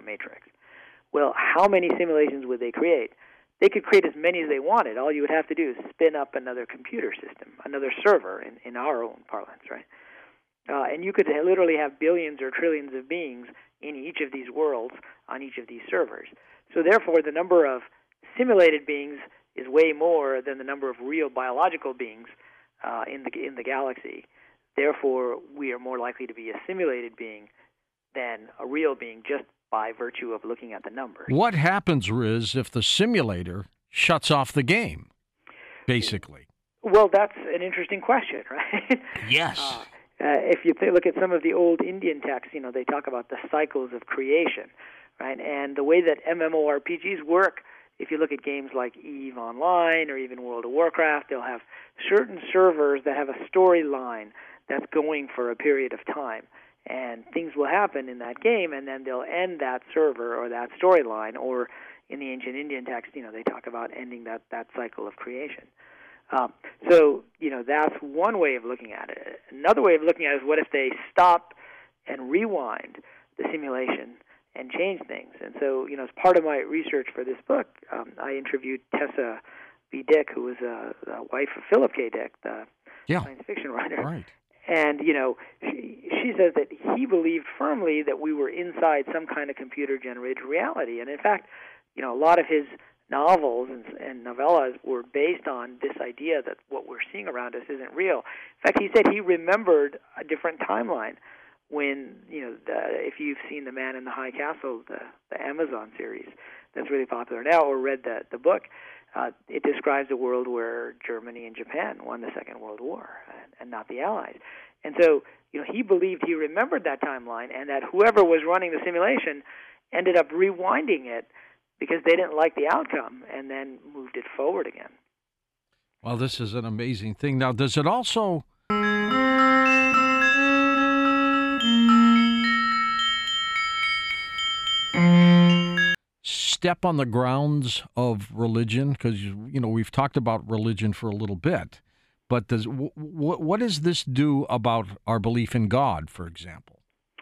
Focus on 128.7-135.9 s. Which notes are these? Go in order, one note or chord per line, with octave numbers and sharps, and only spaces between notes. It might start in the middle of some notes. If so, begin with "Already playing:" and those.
Already playing: G#3 E6
G#6
C4 E6
E6
E7
C4 E6
G#6
C#4
G#6
C#4 G#6
E6
E6
A#3 G7
E6
C#7
A#6
A#6
G7
G7
C#7
C#7
C#7
G7
G7
F3 C#7
C#7
F7
G#6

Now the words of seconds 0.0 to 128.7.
Matrix. Well, how many simulations would they create? they could create as many as they wanted. All you would have to do is spin up another computer system, another server in, in our own parlance, right? Uh, and you could literally have billions or trillions of beings in each of these worlds on each of these servers. So therefore, the number of simulated beings is way more than the number of real biological beings uh, in the in the galaxy. Therefore, we are more likely to be a simulated being than a real being just by virtue of looking at the numbers. What happens, Riz, if the simulator shuts off the game, basically? Well, that's an interesting question, right? Yes. Uh, uh, if you th- look at some of the old Indian texts, you know, they talk about the cycles of creation, right? And the way that MMORPGs work, if you look at games like EVE Online or even World of Warcraft, they'll have certain servers that have a storyline that's going for a period of time and things will happen in that game, and then they'll end that server or that storyline. Or in the ancient Indian text, you know, they talk about ending that that cycle of creation. Um, so you know that's one way of looking at it. Another way of looking at it is what if they stop and rewind the simulation and change things. And so you know, as part of my research for this book, um, I interviewed Tessa B. Dick, who was a, a wife of Philip K. Dick, the yeah. science fiction writer. Right. And you know, she, she says that he believed firmly that we were inside some kind of computer-generated reality. And in fact, you know, a lot of his novels and, and novellas were based on this idea that what we're seeing around us isn't real. In fact, he said he remembered a different timeline when you know the, if you've seen the Man in the High Castle, the, the Amazon series that's really popular now, or read the the book. Uh, it describes a world where Germany and Japan won the Second World War, and, and not the Allies. And so, you know, he believed he remembered that timeline, and that whoever was running the simulation ended up rewinding it because they didn't like the outcome, and then moved it forward again. Well, this is an amazing thing. Now, does it also